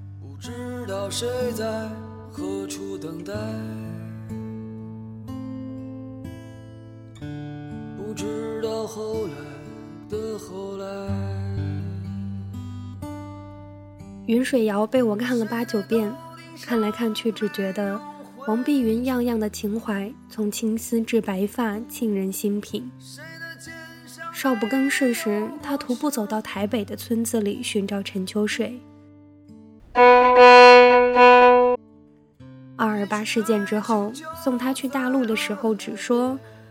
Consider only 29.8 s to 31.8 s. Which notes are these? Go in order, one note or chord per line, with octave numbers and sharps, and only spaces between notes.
B3
B3
B3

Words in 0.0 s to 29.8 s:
不知道谁在何处等待，不知道后来的后来。云水谣被我看了八九遍，看来看去只觉得王碧云样样的情怀，从青丝至白发沁人心脾。少不更事时，他徒步走到台北的村子里寻找陈秋水。